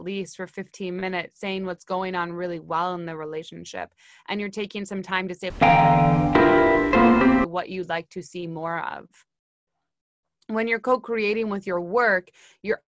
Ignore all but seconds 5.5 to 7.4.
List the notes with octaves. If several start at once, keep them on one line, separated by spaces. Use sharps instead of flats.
E2 D3 F5 G5 G#5 A#5
D4 E4 F4 G4 A#4 B4
A#3 B3 F4 A4 C5
C4 G4